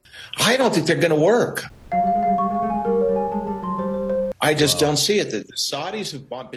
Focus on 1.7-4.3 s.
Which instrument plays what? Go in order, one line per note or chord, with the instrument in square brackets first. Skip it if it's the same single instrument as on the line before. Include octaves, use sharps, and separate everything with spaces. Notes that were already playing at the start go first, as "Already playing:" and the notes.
[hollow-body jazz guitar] F#3 [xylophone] F5
[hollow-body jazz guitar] G3
[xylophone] F5
[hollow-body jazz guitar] G#3
[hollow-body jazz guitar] G3 [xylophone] F5
[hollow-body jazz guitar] G3 [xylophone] C#6
[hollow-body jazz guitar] G#3
[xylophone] F5
[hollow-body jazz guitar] A3
[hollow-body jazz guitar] G#3 [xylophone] G#5
[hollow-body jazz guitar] G3 [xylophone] A#4
[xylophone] C#5
[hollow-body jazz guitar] G3
[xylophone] G#5
[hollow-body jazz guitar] G#3 [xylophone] A5
[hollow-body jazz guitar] G3 [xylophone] A5
[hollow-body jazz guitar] F#3 [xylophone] C6
[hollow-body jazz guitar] G3 [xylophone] C5
[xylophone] C5
C5